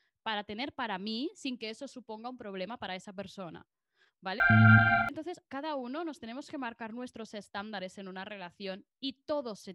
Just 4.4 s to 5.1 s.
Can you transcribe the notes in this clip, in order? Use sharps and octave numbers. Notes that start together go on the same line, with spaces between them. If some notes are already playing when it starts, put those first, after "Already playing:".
Already playing: F5 G5
A2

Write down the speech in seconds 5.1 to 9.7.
Entonces, cada uno nos tenemos que marcar nuestros estándares en una relación y todos se